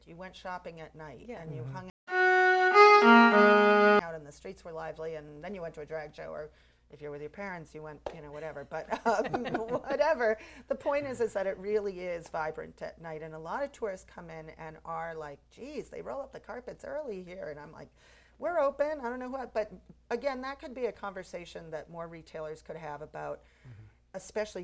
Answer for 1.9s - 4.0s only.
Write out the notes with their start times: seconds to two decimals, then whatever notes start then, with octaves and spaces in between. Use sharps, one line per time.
2.11 F#4
2.73 G#4
3.04 A#3
3.36 G#3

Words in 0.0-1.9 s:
You went shopping at night Yeah. and you mm-hmm. hung